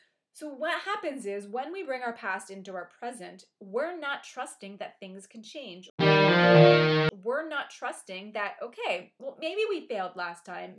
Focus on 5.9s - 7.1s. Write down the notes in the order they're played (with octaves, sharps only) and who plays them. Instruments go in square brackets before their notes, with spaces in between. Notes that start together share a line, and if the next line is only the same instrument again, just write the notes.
[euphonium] D#3 [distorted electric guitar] G3
[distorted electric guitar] F3
[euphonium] A#2
[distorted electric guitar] D#3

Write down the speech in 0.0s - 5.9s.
So, what happens is when we bring our past into our present, we're not trusting that things can change.